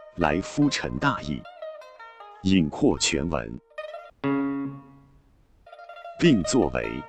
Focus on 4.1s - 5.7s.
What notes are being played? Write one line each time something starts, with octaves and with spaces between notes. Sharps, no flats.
C#3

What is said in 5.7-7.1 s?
并作为